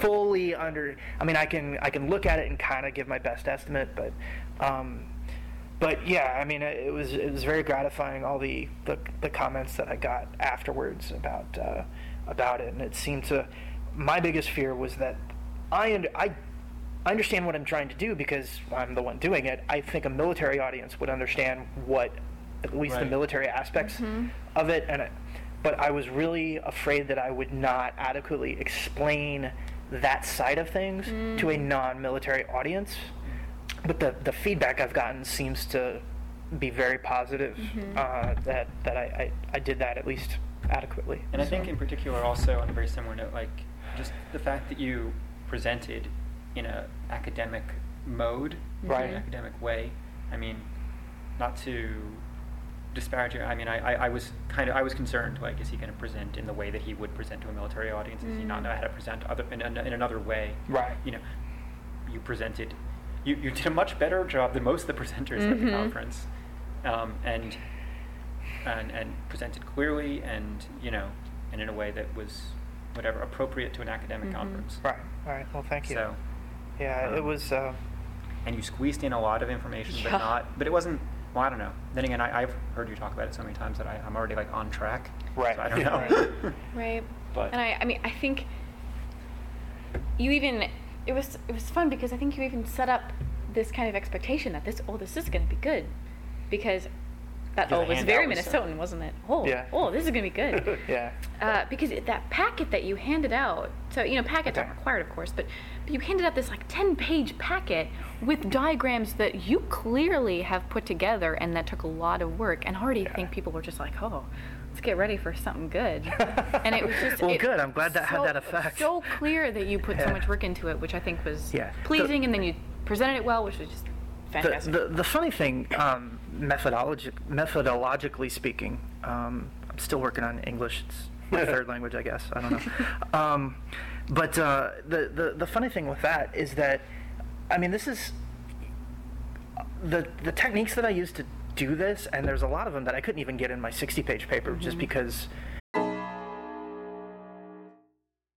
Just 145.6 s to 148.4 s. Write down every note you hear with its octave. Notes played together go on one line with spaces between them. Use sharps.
B1 D#4 G#4 A5 B5 B6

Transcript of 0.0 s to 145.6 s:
fully under i mean i can i can look at it and kind of give my best estimate but um but yeah i mean it was it was very gratifying all the the, the comments that i got afterwards about uh, about it and it seemed to my biggest fear was that i und- i I understand what I'm trying to do because I'm the one doing it. I think a military audience would understand what, at least the military aspects of it, and it, but I was really afraid that I would not adequately explain that side of things to a mm. non-military audience. But the the feedback I've gotten seems to be very positive. Mm-hmm. Uh, that that I, I I did that at least adequately. And I think in particular also on a very similar note, like just the fact that you presented in a academic mode, Right. in an academic way. I mean, not to disparage. I mean, I, I, I was kind of I was concerned. Like, is he going to present in the way that he would present to a military audience? Does he not know how to present other in, an- in another way? Right. You know, you presented. You, you did a much better job than most of the presenters at the conference, um, and and and presented clearly and you know and in a way that was whatever appropriate to an academic conference. Right. All right. Well, thank you. So, yeah, it um, was. Uh, and you squeezed in a lot of information, Yeah. but not. But it wasn't. Well, I don't know. Then again, I, I've heard you talk about it so many times that I, I'm already like on track. Right. So I don't know. Right. But- and I, I mean, I think you even it was it was fun because I think you even set up this kind of expectation that this oh this is going to be good because that Yeah, oh was very Minnesotan, wasn't it? Oh, Yeah. oh, this is going to be good. Yeah. uh, because it, that packet that you handed out, so you know packets Okay. aren't required, of course, but, but you handed out this like ten page packet with diagrams that you clearly have put together and that took a lot of work. And I already think people were just like, oh, let's get ready for something good. and it was just Well, good. I'm glad that had that effect. So clear that you put so much work into it, which I think was Yeah. pleasing, and then you presented it well, which was just fantastic. the, the funny thing, um, methodologic, methodologically speaking, um, I'm still working on English. It's my third language, I guess. I don't know. um, but uh, the, the the funny thing with that is that, I mean, this is the the techniques that I use to do this, and there's a lot of them that I couldn't even get in my 60-page paper, just because,